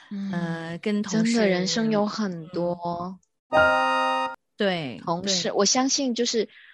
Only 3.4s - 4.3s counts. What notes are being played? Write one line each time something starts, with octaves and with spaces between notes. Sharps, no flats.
C4 D#5 G5 A#5 D#6 F6